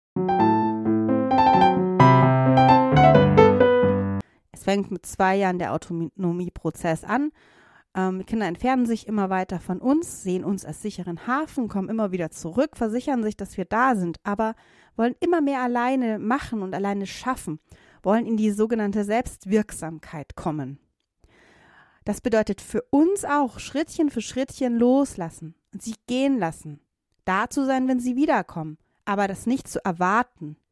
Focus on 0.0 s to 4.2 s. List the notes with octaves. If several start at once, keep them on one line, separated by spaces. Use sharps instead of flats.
F#3
G5
A2 A5
A2
A2
C4
C4 G5
A5
G5
F#3 A5
G5
F#3
C3 B5
C3
C4
G5
C4 A5
D2 F#5
E5
G2 B4
B3 A4
B3 B4
G2